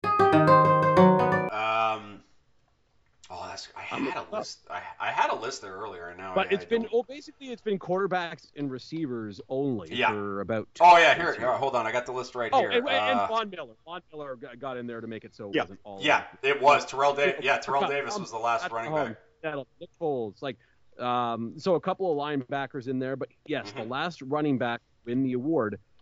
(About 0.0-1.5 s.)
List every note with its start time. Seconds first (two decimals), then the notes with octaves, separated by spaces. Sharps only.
0.04 G#4
0.19 G4
0.32 D#3
0.47 C5
0.65 C5
0.82 C5
0.97 F#3
1.19 B3
1.32 D5